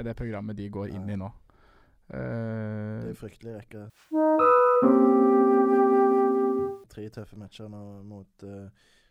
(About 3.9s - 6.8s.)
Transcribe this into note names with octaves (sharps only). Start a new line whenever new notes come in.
D#4
B4 D#6 E6
A#3 C4 C#4 G4